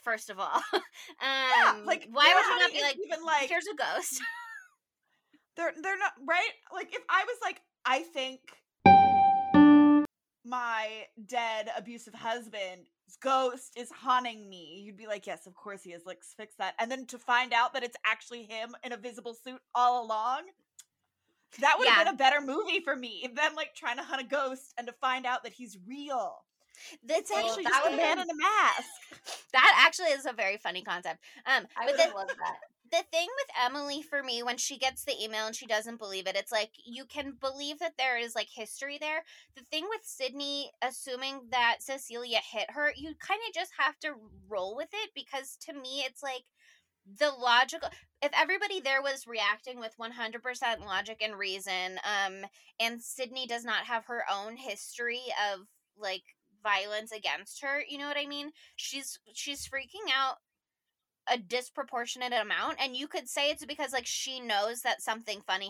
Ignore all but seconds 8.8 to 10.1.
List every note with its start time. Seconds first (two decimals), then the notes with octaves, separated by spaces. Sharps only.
8.86 G5
9.54 D4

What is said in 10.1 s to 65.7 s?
my dead abusive husband's ghost is haunting me, you'd be like, "Yes, of course he is. Let's fix that." And then to find out that it's actually him in a visible suit all along, that would have been a better movie for me than like trying to hunt a ghost and to find out that he's real. This It's actually that just a man been- in a mask. that actually is a very funny concept. Um, I but would the, have loved that. The thing with Emily for me when she gets the email and she doesn't believe it, it's like you can believe that there is like history there. The thing with Sydney assuming that Cecilia hit her, you kind of just have to roll with it because to me it's like the logical if everybody there was reacting with 100% logic and reason um and Sydney does not have her own history of like violence against her, you know what I mean? She's she's freaking out a disproportionate amount and you could say it's because like she knows that something funny